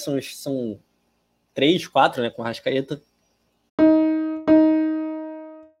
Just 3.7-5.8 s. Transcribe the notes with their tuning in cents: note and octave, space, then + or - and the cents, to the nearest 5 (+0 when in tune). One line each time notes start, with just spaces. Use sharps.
D#4 +20
D#4 +15